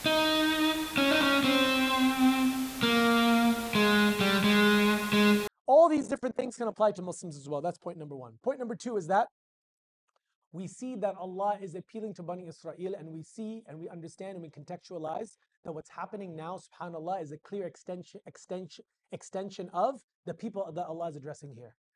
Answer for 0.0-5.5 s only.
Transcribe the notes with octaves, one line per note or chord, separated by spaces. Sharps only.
D#4
C#4
D#4
C#4
C4
A#3
G#3
G3
G#3
G#3